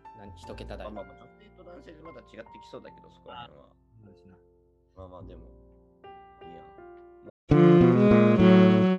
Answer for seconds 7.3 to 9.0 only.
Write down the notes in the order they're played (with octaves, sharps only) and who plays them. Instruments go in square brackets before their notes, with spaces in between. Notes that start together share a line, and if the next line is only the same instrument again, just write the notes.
[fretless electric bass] D3 [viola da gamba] F3
[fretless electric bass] B2
[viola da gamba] G#3
[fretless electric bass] A#2
[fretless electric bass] A2 [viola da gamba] F#3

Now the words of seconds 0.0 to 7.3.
何1桁ー。台。まあまあ、女性と男性でまだ違ってきそうだけど、そこら辺は。まあまあ、でも、いいやん。